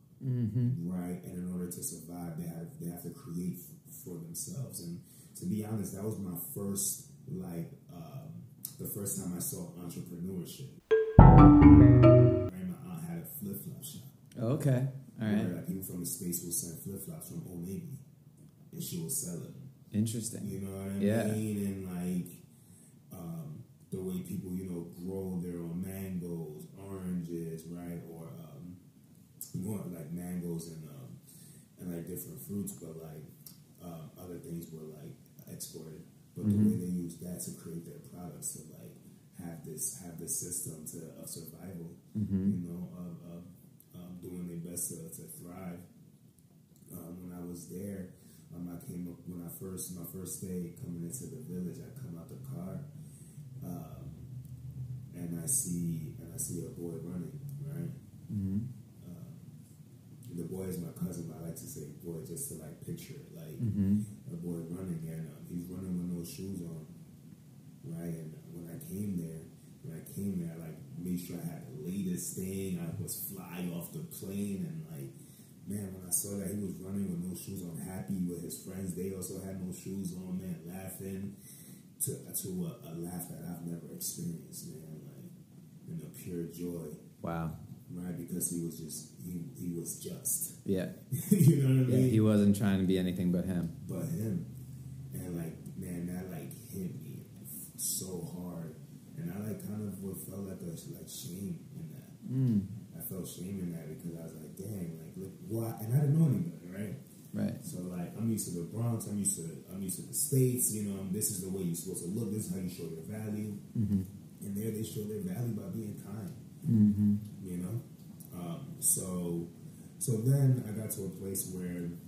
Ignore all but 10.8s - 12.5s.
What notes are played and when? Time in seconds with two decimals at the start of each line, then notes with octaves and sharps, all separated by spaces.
10.91 A4
11.18 F#1 C3 E3
11.38 D4 D6 E6
11.61 D2 G2 C#4 D4
11.80 B2
12.03 E4 F#4 D#5